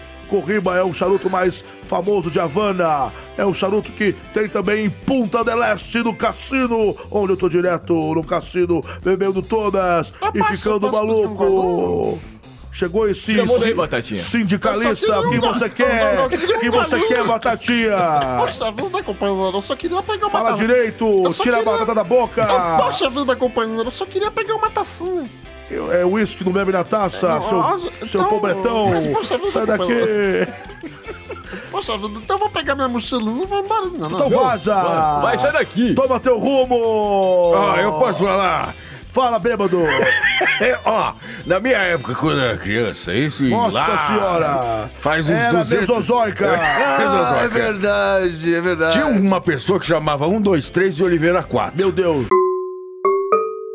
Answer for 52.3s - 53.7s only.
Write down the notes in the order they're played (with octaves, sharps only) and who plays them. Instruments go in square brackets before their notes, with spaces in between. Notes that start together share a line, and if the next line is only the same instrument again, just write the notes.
[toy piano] F#4
G4
A4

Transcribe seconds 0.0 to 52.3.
Corriba é o charuto mais famoso de Havana. É o charuto que tem também em Punta del Este, no cassino, onde eu tô direto no cassino, bebendo todas e ficando maluco. Chegou esse Batatinha. sindicalista, o que você quer? O que você quer, Batatinha? Poxa vida, companheiro, eu só queria pegar uma Fala taça. direito, tira a batata da boca. Poxa vida, companheiro, eu só queria pegar uma tacinha. É uísque, não bebe na taça, Não, seu, ah, seu então, pobretão. Sai daqui. Poxa vida, então eu vou pegar minha mochilinha e vou embora. Não, não. Então vaza. vai, vai, sai daqui. Toma teu rumo. Ah, eu posso falar? Fala, bêbado. É, ó, na minha época, quando eu era criança, isso Nossa lá, senhora. Faz uns Era 200... mesozoica. Ah, é verdade, é verdade. Tinha uma pessoa que chamava 1, 2, 3 de Oliveira 4. Meu Deus.